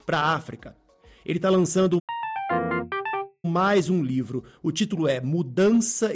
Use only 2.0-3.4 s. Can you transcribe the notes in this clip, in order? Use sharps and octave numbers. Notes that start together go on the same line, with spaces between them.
A#5
A5
G5
F2 E3 A#3 F4 F5
F4 F5
G4 G5
A5
G4 G5